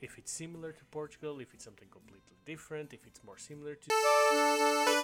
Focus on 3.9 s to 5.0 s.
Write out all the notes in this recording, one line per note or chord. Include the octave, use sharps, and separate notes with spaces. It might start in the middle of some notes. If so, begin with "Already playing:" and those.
Already playing: A4
D5
D4
D4
D4 B4